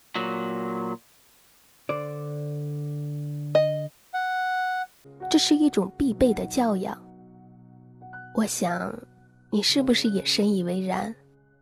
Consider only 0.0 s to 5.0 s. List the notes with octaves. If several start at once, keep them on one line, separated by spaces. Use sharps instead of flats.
A#2 F#3
D3 C5 D5
D#5
F#5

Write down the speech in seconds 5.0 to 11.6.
这是一种必备的教养。”我想，你是不是也深以为然？